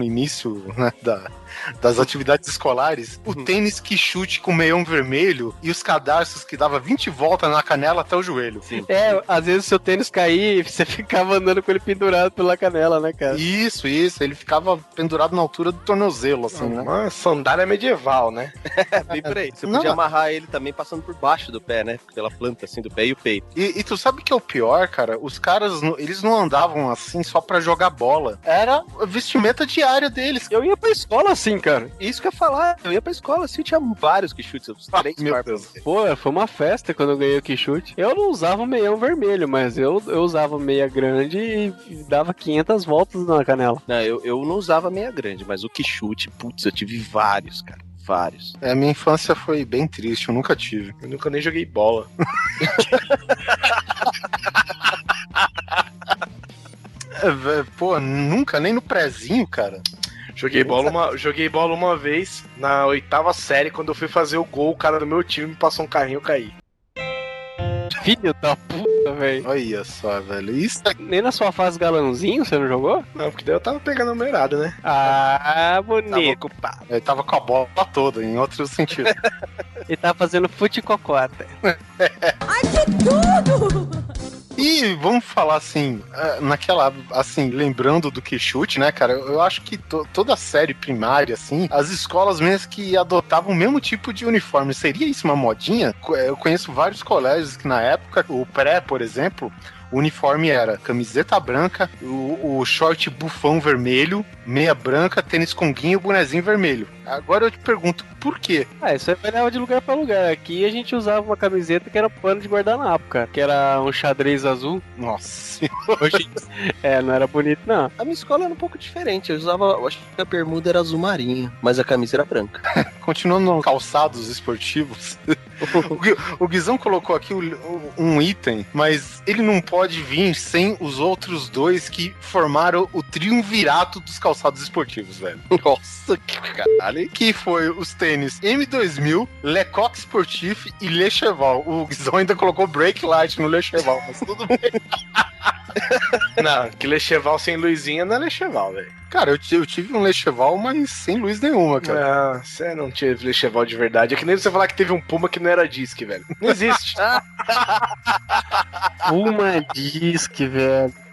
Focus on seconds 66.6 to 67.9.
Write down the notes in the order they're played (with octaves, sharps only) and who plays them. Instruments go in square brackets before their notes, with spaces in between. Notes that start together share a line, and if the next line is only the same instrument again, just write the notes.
[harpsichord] C5 E5 G5
[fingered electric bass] F#2 A2 C#3 [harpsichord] F3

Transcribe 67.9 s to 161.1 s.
Filho da puta, velho. Olha só, velho. Isso é Nem na sua fase galãozinho você não jogou? Não, porque daí eu tava pegando a numerada, né? Ah, Tava bonito. ocupado. ele tava com a bola toda, em outro sentido. Ele tá fazendo fute-cocota. Ai, que tudo! E vamos falar assim, eh, naquela, assim, lembrando do que chute, né, cara? Eu acho que to- toda série primária, assim, as escolas mesmo que adotavam o mesmo tipo de uniforme. Seria isso uma modinha? Co- Eu conheço vários colégios que na época, o pré, por exemplo, o uniforme era camiseta branca, o, o short bufão vermelho, meia branca, tênis conguinho e bonezinho vermelho. Agora eu te pergunto, por quê? Ah, isso aí variava de lugar pra lugar. Aqui a gente usava uma camiseta que era pano de guardanapo, cara. Que era um xadrez azul. Nossa, Hoje... é, não era bonito, não. A minha escola era um pouco diferente. Eu usava, eu acho que a bermuda era azul marinho, mas a camisa era branca. continuando no calçados esportivos, o, o Guizão colocou aqui um item, mas ele não pode vir sem os outros dois que formaram o triunvirato dos calçados esportivos, velho. Nossa, que caralho. Que foi os tênis M2000, Lecoq Sportif e Le Cheval. O Guizão ainda colocou Break Light no Le Cheval, mas tudo bem. Não, que Lecheval sem luzinha não é Lecheval, velho. Cara, eu, eu tive um Le Cheval, mas sem luz nenhuma, cara. Não, você não teve Lecheval de verdade. É que nem você falar que teve um Puma que não era disque, velho. Não existe. Uma disque, velho.